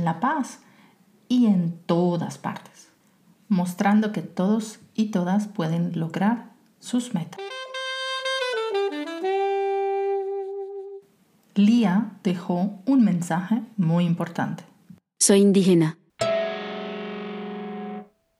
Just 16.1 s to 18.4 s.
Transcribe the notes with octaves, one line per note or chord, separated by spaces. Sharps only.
F#3 G#3 E5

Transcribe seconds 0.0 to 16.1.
La Paz y en todas partes, mostrando que todos y todas pueden lograr sus metas. Lía dejó un mensaje muy importante. Soy indígena,